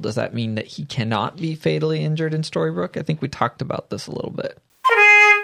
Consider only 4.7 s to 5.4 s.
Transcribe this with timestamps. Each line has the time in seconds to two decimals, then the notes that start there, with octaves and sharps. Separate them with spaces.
4.85 C6
4.90 A#4
4.96 G#4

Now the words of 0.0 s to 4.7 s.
Does that mean that he cannot be fatally injured in Storybrooke? I think we talked about this a little bit.